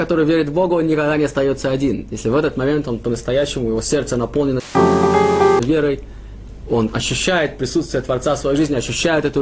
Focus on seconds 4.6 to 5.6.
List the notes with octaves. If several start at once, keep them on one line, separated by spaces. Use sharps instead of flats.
F2 C#3 F#3 A3 G4
G4
G#4
G4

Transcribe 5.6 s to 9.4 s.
верой, он ощущает присутствие Творца в своей жизни, ощущает эту